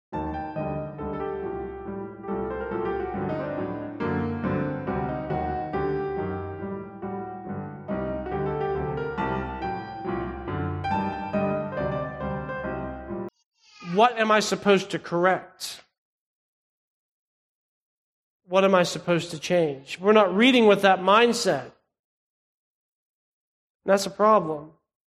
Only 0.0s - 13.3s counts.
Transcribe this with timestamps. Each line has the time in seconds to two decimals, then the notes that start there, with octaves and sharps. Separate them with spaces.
0.12 D#2 D#3 F#3 A5
0.34 G5
0.56 D#2 D3 G3 D#5
0.98 D2 D3 G3 A4
1.13 A4
1.20 G4
1.42 C2 A#2 F#3
1.85 A2 G3
2.23 G4
2.28 C2 A#2 G3 A4
2.50 C5
2.60 A#4
2.71 C2 A#2 F#3 A4
2.85 G4
3.00 F#4
3.14 G2 D3 F#3
3.29 D#4
3.39 C4
3.43 D4
3.57 A2 F#3
4.00 F#2 D3 F#3 A#3
4.43 G2 D3 F#3 C4
4.87 D2 C3 G3 F#4
5.09 D#4
5.30 D#2 D#3 F#3 F#4
5.73 D2 D3 F#3 G4
6.16 F#2 D#3 F#3
6.59 A2 G3
7.02 A2 G3 F#4
7.45 G2 D3 F#3
7.88 C2 C3 G3 D#4
8.26 F#4
8.31 D2 D3 G3 G4
8.46 A4
8.61 G4
8.74 D2 C3 F#3 A4
8.97 A#4
9.18 C2 C3 G3 A5
9.61 A2 F#3 G5
10.04 C2 A#2 F#3
10.47 F#2 D3 F#3
10.84 G5
10.90 G2 D#3 G3 A5
11.12 G5
11.33 G2 D3 G3 D#5
11.72 C5
11.76 D2 C3 F#3 D5
11.91 D5
12.20 D2 C3 G3 C5
12.49 C5
12.63 C2 C3 F#3 D#5
13.08 A#2 G3